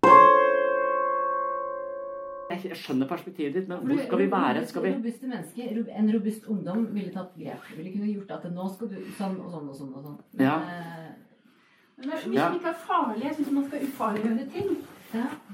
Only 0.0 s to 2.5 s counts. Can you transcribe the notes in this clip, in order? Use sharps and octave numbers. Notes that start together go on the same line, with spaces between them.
C5 C#5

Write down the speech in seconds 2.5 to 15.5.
Jeg, jeg skjønner perspektivet ditt, men hvor skal vi være? Skal vi... Robuste mennesker, En robust ungdom ville tatt grep. Ville kunne gjort at nå skal du sånn og sånn og sånn. og sånn. Men, ja. Men det er så mye som ikke er farlig. Jeg syns man skal ufarliggjøre ting. Ja.